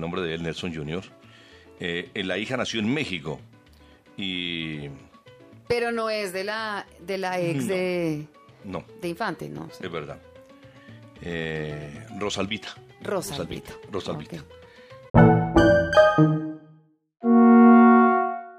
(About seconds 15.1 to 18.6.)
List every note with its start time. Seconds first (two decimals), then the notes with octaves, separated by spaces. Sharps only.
15.14 A1 A#2 E3 A4 F#5
15.55 A1 F2 E3 D5 F#6 G6
15.93 D#5 G#5 G6
16.18 D#3
17.24 A#3 F#4 F5